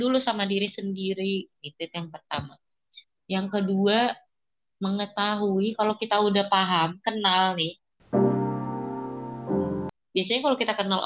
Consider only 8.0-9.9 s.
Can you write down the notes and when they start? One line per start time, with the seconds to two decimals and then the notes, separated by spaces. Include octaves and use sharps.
8.13 C3 G3 A#3 D4 F4
9.47 F2 D3 G3 C4